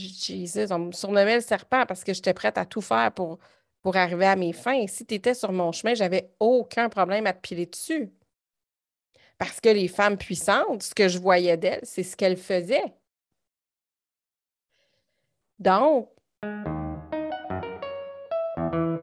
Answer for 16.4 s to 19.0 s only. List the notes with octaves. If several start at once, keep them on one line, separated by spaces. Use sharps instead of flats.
G#3
D#2
D#4
F#5
F#2
A#4
C#5
E5
E2
E3